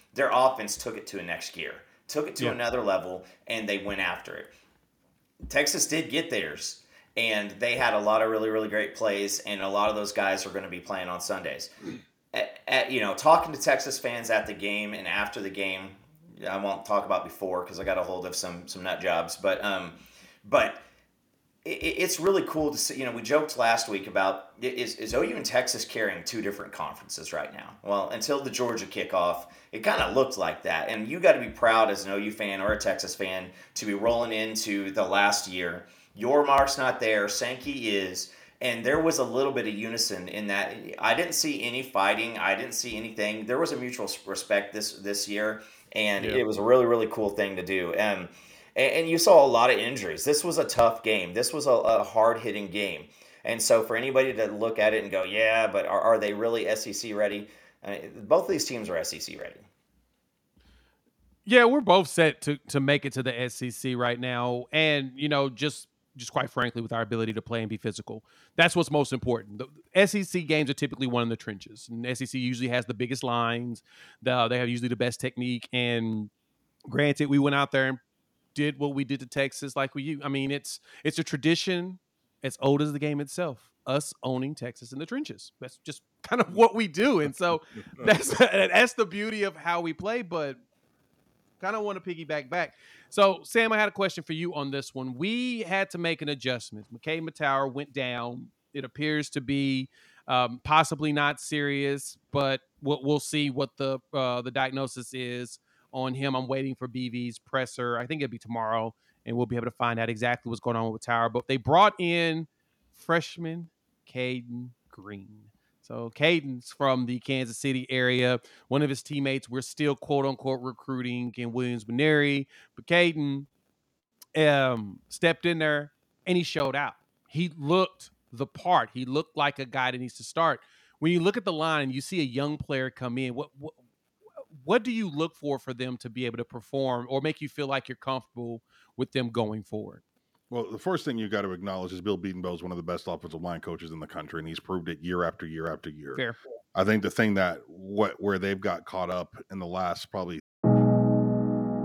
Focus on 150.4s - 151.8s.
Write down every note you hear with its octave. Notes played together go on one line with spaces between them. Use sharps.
B1 B2 G#3 D#4